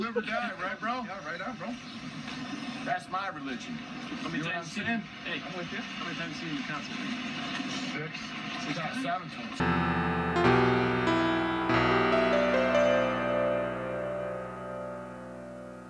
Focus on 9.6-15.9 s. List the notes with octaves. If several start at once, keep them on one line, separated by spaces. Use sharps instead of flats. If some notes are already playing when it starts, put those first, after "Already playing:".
Already playing: E2 C3 F3 A4
F4
B1 B2 G4
E4
B1 B2 E4
G4
E5
D5
C5
D5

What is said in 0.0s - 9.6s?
Live or die, right, bro? Yeah, right on, bro. That's my religion. How many times saying? Hey, I'm with you. How many times have you seen the concert? Six. Six times. Seven times.